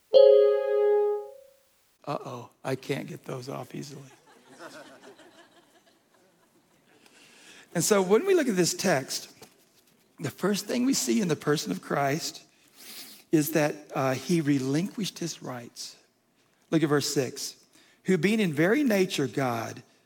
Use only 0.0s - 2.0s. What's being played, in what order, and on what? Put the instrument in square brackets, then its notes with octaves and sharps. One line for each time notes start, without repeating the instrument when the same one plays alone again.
[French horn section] G#4 [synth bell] C5 C#5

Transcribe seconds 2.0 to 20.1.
Uh oh, I can't get those off easily. and so when we look at this text, the first thing we see in the person of Christ is that uh, he relinquished his rights. Look at verse 6. Who, being in very nature God,